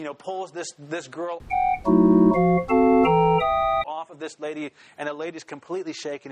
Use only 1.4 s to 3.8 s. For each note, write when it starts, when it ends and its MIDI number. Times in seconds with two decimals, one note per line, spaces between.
1.51 1.73 78
1.51 1.73 79
1.86 2.30 54
1.86 2.30 57
1.86 2.30 63
1.86 2.30 64
1.86 2.30 66
2.35 2.57 53
2.35 2.57 66
2.35 2.57 77
2.69 3.04 60
2.69 3.04 66
2.69 3.04 69
2.69 3.04 77
2.69 3.04 81
3.05 3.38 52
3.05 3.38 69
3.05 3.38 79
3.05 3.38 82
3.40 3.81 76
3.40 3.81 79
3.40 3.81 87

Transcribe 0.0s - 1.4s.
know pulls this this girl